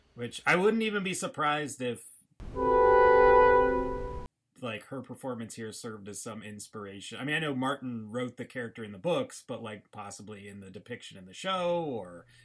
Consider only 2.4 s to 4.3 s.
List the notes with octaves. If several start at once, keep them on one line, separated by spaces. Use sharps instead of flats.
C4 F#4 G4 A4 B4